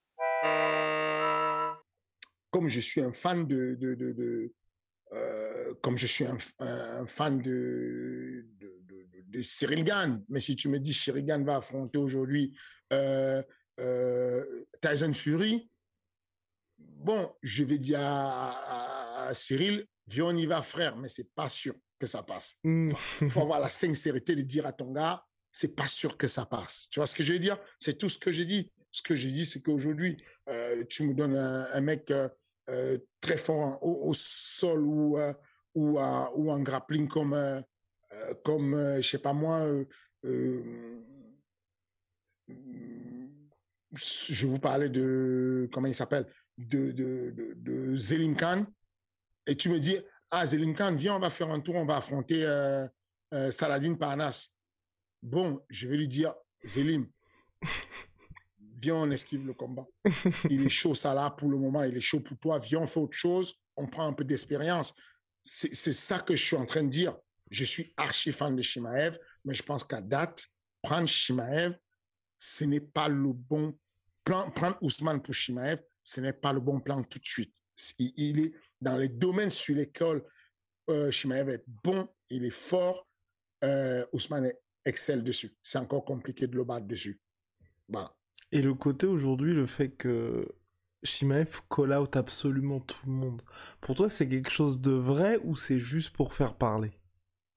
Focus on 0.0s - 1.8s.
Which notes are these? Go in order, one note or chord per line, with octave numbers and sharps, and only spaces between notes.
B4 E5 G5
D#3
B5 E6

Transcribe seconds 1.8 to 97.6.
Comme je suis un fan de, de, de, euh, comme je suis un, fan de, de, Cyril Gann. Mais si tu me dis Cyril Gann va affronter aujourd'hui euh, Tyson Fury, bon, je vais dire à, Cyril, viens, on y va, frère, mais c'est pas sûr que ça passe. Il mm. faut avoir la sincérité de dire à ton gars, c'est pas sûr que ça passe. Tu vois ce que je veux dire? C'est tout ce que j'ai dit. Ce que j'ai dit, c'est qu'aujourd'hui, tu me donnes un, mec euh, très fort au, sol ou, euh, ou, ou en grappling comme, euh, comme je sais pas moi, je vous parlais de, comment il s'appelle, de, de, de, de Zelim Khan, et tu me dis, ah, Zelim Khan, viens, on va faire un tour, on va affronter Saladin Parnas. Bon, je vais lui dire, Zelim, viens, on esquive le combat. il est chaud, ça là, pour le moment, il est chaud pour toi, viens, on fait autre chose, on prend un peu d'expérience. C'est ça que je suis en train de dire. Je suis archi fan de Shimaev, mais je pense qu'à date, prendre Shimaev, ce n'est pas le bon plan. Prendre Ousmane pour Shimaev, ce n'est pas le bon plan tout de suite. Il est dans les domaines sur lesquels euh, Shimaev est bon, il est fort. Euh, Ousmane excelle dessus. C'est encore compliqué de le battre dessus. Et le côté aujourd'hui, le fait que Shimaev call out absolument tout le monde, pour toi, c'est quelque chose de vrai ou c'est juste pour faire parler?